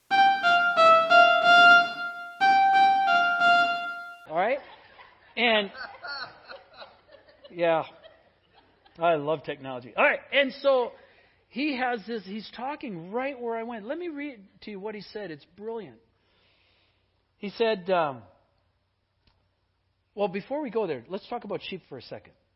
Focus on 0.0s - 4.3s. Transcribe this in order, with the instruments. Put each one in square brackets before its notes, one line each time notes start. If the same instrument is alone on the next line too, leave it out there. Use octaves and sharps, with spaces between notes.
[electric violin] G5
F5
E5
F5
F5
G5
G5
F5
F5